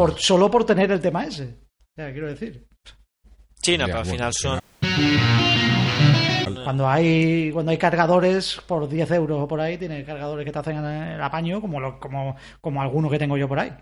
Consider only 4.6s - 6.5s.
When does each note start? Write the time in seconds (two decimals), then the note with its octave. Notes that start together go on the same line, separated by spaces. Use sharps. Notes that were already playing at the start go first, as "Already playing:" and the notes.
4.84 F#3
4.98 D3
5.18 A#2
5.39 F4
5.57 A#3
5.69 B1
5.86 B2
5.99 D3
6.14 E4
6.29 F#4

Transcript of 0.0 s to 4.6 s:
por- solo por tener el tema ese. O sea, quiero decir. Sí, no, Ya, pero al final al son.